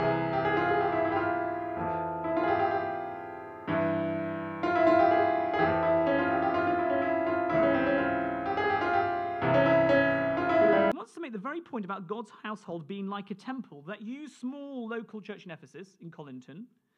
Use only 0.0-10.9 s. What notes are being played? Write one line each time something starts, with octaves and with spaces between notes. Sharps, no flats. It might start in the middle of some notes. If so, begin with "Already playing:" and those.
Already playing: C2 C3 E3 G#4
G4
G#4
F4
G#4
G4
E4
E4
G4
F4
F2 E3
E4
F4
G#4
G4
G4
G4
G2 E3
F4
E4
F4
G4
G#4
G#4
F2 E3 G4
E4
C#4
F4
G4
G4
F4
F4
E4
C#4
E4
F4
C#2 C#3 E3 E4
C#4
C4
C#4
F4
G4
G#4
G4
F4
G4
C2 C3 E3
C#4
E4
C#4
F4
E4
G#3
G3